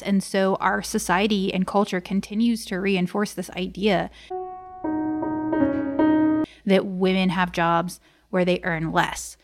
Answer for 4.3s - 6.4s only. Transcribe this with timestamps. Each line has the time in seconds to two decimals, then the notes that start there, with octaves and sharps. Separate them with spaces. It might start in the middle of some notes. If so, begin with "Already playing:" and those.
Already playing: F#4
4.84 D#4
5.22 D#4
5.52 D#4
5.60 C#4
5.99 D#4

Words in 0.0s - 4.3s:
And so our society and culture continues to reinforce this idea